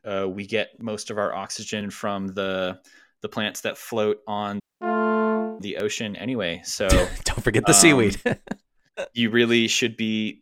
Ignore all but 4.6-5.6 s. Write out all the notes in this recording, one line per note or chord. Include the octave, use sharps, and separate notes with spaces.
A3 F4